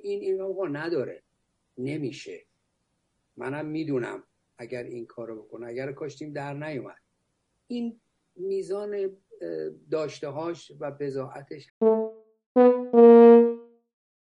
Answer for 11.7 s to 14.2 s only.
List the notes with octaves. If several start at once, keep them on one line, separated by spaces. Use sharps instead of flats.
A3
B3
A#3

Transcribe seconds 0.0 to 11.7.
این این آقا نداره. نمیشه. منم می‌دونم اگر این کارو بکنه. اگر کاشتیم در نیومد. این میزان داشتههاش و بزاعتش